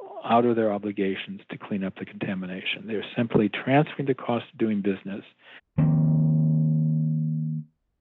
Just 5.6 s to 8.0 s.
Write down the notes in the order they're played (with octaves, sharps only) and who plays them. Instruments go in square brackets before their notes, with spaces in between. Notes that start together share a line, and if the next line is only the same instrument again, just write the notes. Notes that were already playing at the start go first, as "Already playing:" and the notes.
[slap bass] D#3 F3 A#3 C4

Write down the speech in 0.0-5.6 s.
out of their obligations to clean up the contamination. They're simply transferring the cost of doing business